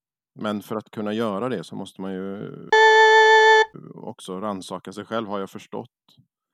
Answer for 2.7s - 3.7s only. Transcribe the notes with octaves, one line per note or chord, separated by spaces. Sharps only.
A4